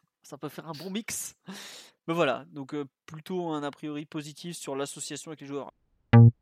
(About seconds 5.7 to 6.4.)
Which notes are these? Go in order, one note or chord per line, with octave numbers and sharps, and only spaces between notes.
A#2